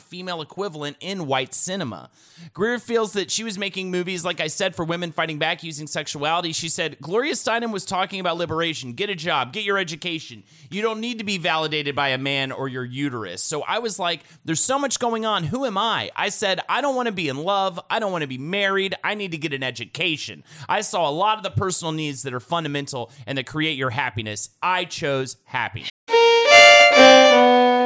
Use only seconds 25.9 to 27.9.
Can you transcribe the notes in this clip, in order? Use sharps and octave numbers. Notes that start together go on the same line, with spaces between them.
A#4
D5 F5
C4 D5
B3